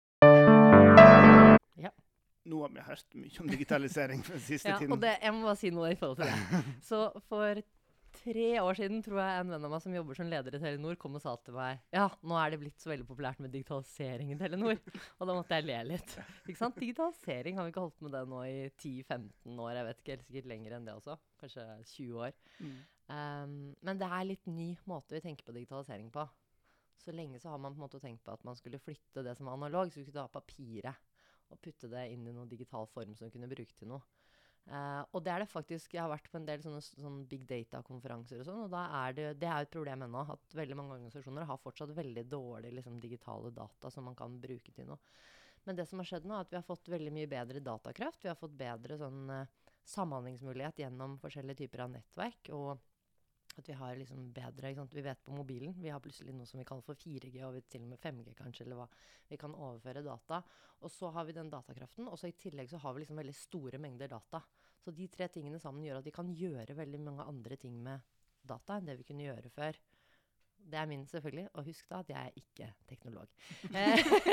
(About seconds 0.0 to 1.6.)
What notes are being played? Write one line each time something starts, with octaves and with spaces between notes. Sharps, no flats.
D3 D5
A3
G2
G1 E5
A3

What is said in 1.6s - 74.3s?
Ja. Nå har vi hørt mye om digitalisering den siste Ja, tiden. og det, jeg må bare si noe i forhold til det. Så for tre år siden tror jeg en venn av meg som jobber som leder i Telenor, kom og sa til meg ja, nå er det blitt så veldig populært med digitalisering i Telenor. Og da måtte jeg le litt. Ikke sant? Digitalisering har vi ikke holdt med det nå i 10-15 år, jeg vet ikke, helt sikkert lenger enn det også. Kanskje 20 år. Mm. Um, men det er litt ny måte vi tenker på digitalisering på. Så lenge så har man på en måte tenkt på at man skulle flytte det som er analog, så skulle ha papiret og putte det inn i noen digital form som du kunne bruke til noe. Uh, og det er det faktisk, Jeg har vært på en del sånne, sånne big data-konferanser, og sånn, og er det, det er jo et problem ennå at veldig mange organisasjoner har fortsatt veldig dårlige liksom, digitale data som man kan bruke til noe. Men det som har skjedd nå, er at vi har fått veldig mye bedre datakraft. Vi har fått bedre sånn, uh, samhandlingsmulighet gjennom forskjellige typer av nettverk. og at vi har liksom bedre? Vi vet på mobilen. Vi har plutselig noe som vi kaller for 4G, og vi til og med 5G kanskje, eller hva. Vi kan overføre data. Og så har vi den datakraften, og så i tillegg så har vi liksom veldig store mengder data. Så de tre tingene sammen gjør at vi kan gjøre veldig mange andre ting med data enn det vi kunne gjøre før. Det er min, selvfølgelig. Og husk da at jeg er ikke teknolog.